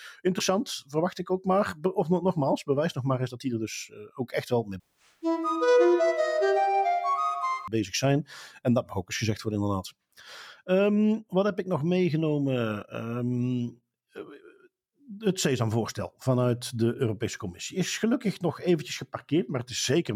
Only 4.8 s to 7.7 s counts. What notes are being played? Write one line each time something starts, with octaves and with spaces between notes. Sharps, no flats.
E4
D#6
B4
F4
E5
D#5
G4
G5
F5
C#6
D#6
C6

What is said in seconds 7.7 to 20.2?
bezig zijn. En dat mag ook eens gezegd worden, inderdaad. Ehm, wat heb ik nog meegenomen? Eh, het Sesam-voorstel vanuit de Europese Commissie is gelukkig nog eventjes geparkeerd, maar het is zeker